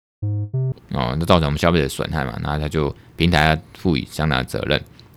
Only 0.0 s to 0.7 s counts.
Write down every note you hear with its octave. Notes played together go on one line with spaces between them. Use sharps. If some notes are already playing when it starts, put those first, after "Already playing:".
G#2
C3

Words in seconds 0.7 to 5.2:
哦，那造成我们消费者损害嘛，那他就平台要负以相当的责任。